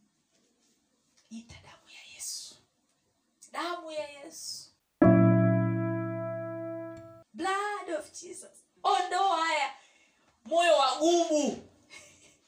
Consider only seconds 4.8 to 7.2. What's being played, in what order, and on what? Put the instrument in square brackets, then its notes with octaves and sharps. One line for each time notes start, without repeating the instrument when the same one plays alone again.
[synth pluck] A#2 F#3 C#4 [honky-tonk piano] E4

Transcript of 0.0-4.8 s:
Ita damu ya yesu. Damu ya yesu.